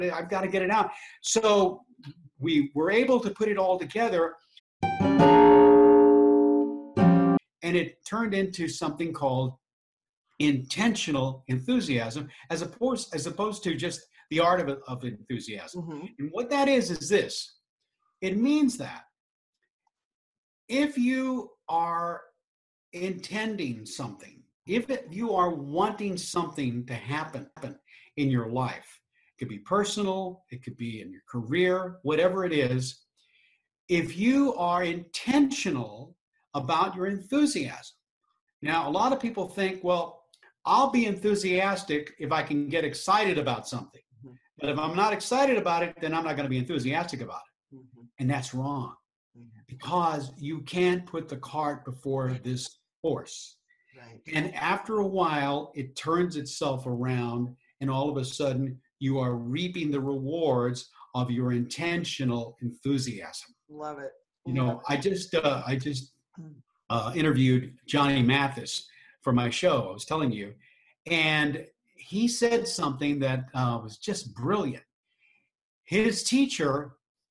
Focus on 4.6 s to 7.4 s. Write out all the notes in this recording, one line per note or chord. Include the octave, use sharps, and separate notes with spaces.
G5
G3 C#4 D5
A#3 D4 G#4 C#5 A5 A#5
F3 G3 A3 C4 C#4 G4